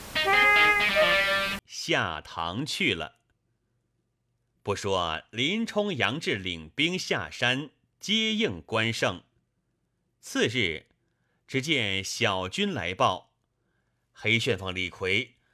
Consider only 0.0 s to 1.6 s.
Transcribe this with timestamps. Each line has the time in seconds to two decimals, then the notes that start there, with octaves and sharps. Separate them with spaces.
0.16 D#4
0.25 G4
0.32 C4 G#4
0.56 D#3
0.80 G#3
0.90 G3
0.95 D#5
1.01 F3 D5
1.10 G3
1.26 D5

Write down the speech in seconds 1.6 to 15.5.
下堂去了。不说林冲、杨志领兵下山接应关胜。次日，只见小军来报：黑旋风李逵